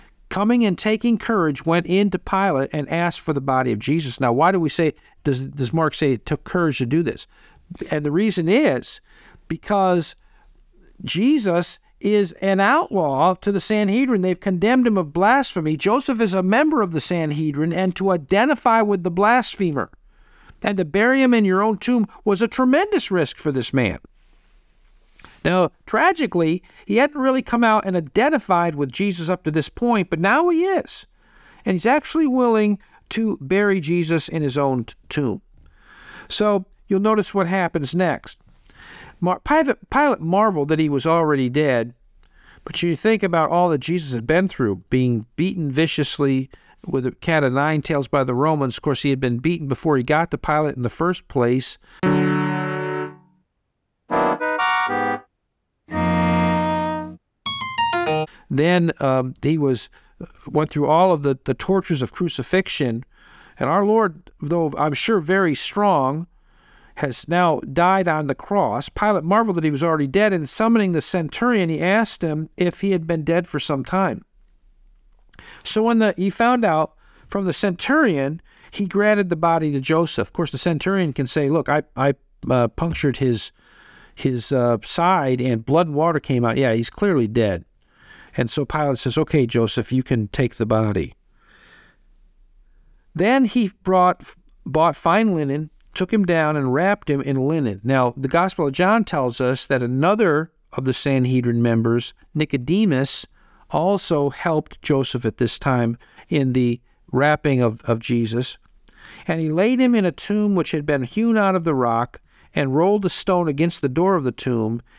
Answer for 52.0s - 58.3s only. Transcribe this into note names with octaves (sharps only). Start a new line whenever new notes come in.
D3 F#3
D#3 F#3 A#3 B3 D4 E4
D#4 B4
F#5 A#5 C#6 D6 F6
G#2 B3 G4
F2 A#3 D#4
C#6
C6
A#5
F4
D#3